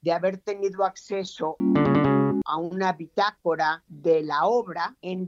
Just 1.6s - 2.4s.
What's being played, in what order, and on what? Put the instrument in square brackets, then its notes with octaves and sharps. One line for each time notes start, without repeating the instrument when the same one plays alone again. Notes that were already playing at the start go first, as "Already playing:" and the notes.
Already playing: [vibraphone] G3 A#3 C#4 F4
[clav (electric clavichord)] D3
C#3
D3
[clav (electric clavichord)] C#3 [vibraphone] G#3 C#4 F#4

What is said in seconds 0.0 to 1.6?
de haber tenido acceso